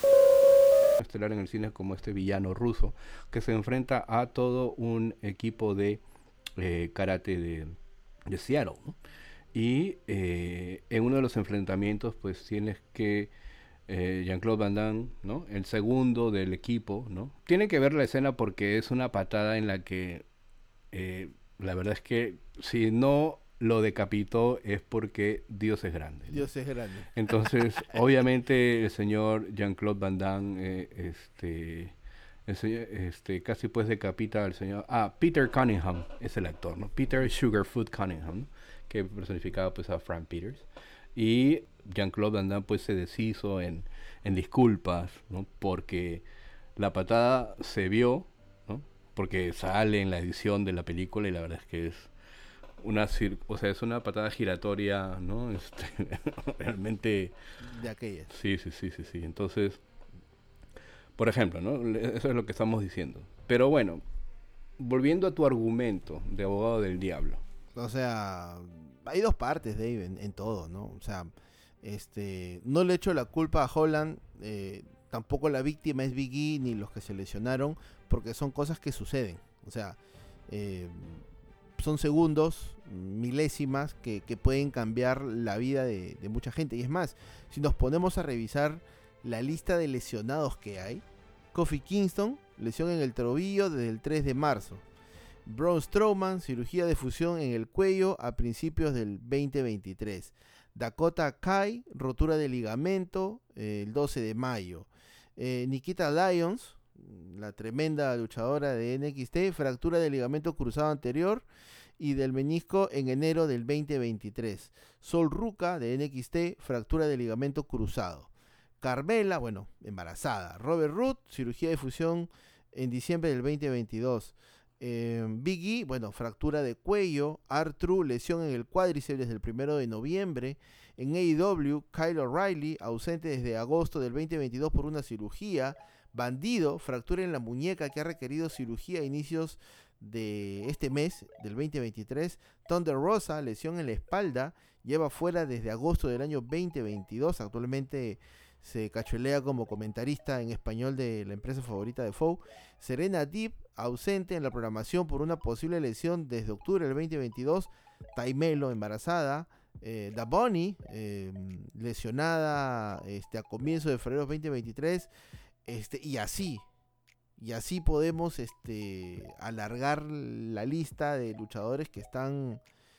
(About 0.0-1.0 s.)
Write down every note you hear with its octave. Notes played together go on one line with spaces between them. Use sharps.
C#5
C5
B4
C5
C#5
D#5
D5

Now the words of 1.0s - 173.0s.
estelar en el cine como este villano ruso que se enfrenta a todo un equipo de eh, karate de, de Seattle. Y eh, en uno de los enfrentamientos pues tienes que eh, Jean-Claude Van Damme, ¿no? el segundo del equipo, ¿no? tiene que ver la escena porque es una patada en la que la verdad es que si no lo decapitó es porque Dios es grande. Dios es grande. Entonces, obviamente el señor Jean-Claude Van Damme, eh, este, este, casi pues decapita al señor... Ah, Peter Cunningham es el actor, ¿no? Peter Sugarfoot Cunningham, que personificaba pues a Frank Peters. Y Jean-Claude Van Damme pues se deshizo en, en disculpas, ¿no? Porque la patada se vio, ¿no? Porque sale en la edición de la película y la verdad es que es una o sea, es una patada giratoria, ¿no? Este, realmente de aquellas. Sí, sí, sí, sí, sí. Entonces, por ejemplo, ¿no? Eso es lo que estamos diciendo. Pero bueno, volviendo a tu argumento de abogado del diablo. O sea, hay dos partes, Dave, en, todo, ¿no? O sea, este, no le echo la culpa a Holland, eh, tampoco la víctima es Biggie ni los que se lesionaron, porque son cosas que suceden. O sea, eh, son segundos, milésimas, que, pueden cambiar la vida de, mucha gente. Y es más, si nos ponemos a revisar la lista de lesionados que hay, Kofi Kingston, lesión en el tobillo desde el 3 de marzo. Braun Strowman, cirugía de fusión en el cuello a principios del 2023. Dakota Kai, rotura de ligamento eh, el 12 de mayo. Eh, Nikita Lyons, la tremenda luchadora de NXT, fractura del ligamento cruzado anterior y del menisco en enero del 2023. Sol Ruca de NXT, fractura del ligamento cruzado. Carmela, bueno, embarazada. Robert Root, cirugía de fusión en diciembre del 2022. Eh, Biggie, bueno, fractura de cuello. Artru, lesión en el cuádriceps desde el 1 de noviembre. En AEW, Kyle O'Reilly, ausente desde agosto del 2022 por una cirugía. Bandido, fractura en la muñeca que ha requerido cirugía a inicios de este mes, del 2023. Thunder Rosa, lesión en la espalda, lleva fuera desde agosto del año 2022. Actualmente se cacholea como comentarista en español de la empresa favorita de Fou. Serena Deep, ausente en la programación por una posible lesión desde octubre del 2022. Taimelo, embarazada. Eh, da Bonnie, eh, lesionada este, a comienzo de febrero 2023. Este, y así, y así podemos este, alargar la lista de luchadores que están,